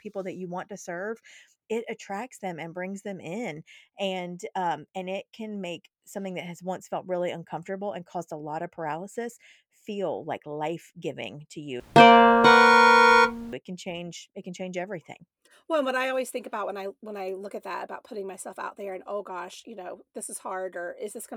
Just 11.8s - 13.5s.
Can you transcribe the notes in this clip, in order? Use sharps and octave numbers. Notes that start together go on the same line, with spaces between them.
A#3 C5 D5
A#4 B4 F#5 C#6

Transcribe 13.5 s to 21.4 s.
It can change. It can change everything. Well, what I always think about when I when I look at that about putting myself out there and oh gosh, you know, this is hard or is this going